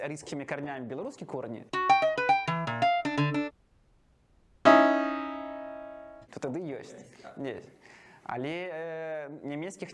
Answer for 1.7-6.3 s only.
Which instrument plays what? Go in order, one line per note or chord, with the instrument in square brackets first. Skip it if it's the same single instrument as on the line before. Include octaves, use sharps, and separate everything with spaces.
[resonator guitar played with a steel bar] F#4
G5
D#5
B4
G5
E3
A#2
F5
D4
D3
D4
[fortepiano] C#4 D#4 E4